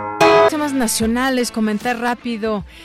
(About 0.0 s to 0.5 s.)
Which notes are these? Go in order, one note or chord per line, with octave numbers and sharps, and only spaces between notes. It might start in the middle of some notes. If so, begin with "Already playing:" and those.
Already playing: G#2
F#3 E4 G#4